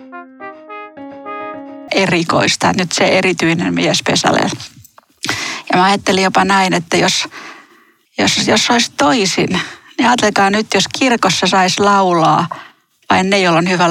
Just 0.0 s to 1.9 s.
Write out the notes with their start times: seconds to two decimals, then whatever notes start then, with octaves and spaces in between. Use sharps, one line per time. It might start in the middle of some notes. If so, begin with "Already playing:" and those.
Already playing: C4
0.12 F4
0.40 D#4 G4
0.69 G#4
0.97 C#4
1.12 C#4
1.26 D#4 G#4
1.40 D#4
1.54 C#4
1.68 D#4